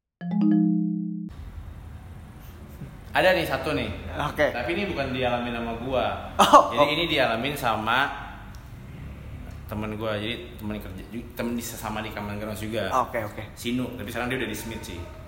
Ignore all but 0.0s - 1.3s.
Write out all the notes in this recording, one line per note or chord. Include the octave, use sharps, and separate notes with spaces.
F3
G#3
D#4
F3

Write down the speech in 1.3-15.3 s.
ada nih satu nih Oke. tapi ini bukan dialamin sama gua Oh, jadi oh. ini dialamin sama temen gua jadi temen kerja temen di sesama di Common Grounds juga Oke oke. Sinu tapi sekarang dia udah di Smith sih